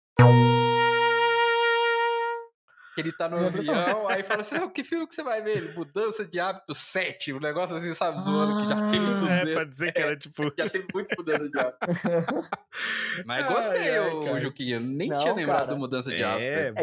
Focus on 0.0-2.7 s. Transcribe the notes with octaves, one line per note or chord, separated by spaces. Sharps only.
B2 A#4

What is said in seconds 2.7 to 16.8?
Que ele tá no avião, aí fala assim: "Ah, que filme que você vai ver? Ele, Mudança de hábito 7, um negócio assim, sabe, zoando, que já tem muito É, pra dizer que era tipo. Já tem muito mudança de hábito. Mas gostei, ô. Juquinha. Nem Não, tinha lembrado cara. mudança de É, hábito.